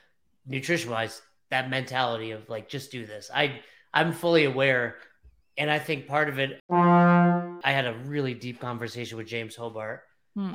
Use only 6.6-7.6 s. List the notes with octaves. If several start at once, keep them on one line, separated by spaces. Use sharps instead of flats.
F3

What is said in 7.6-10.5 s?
I had a really deep conversation with James Hobart Hmm.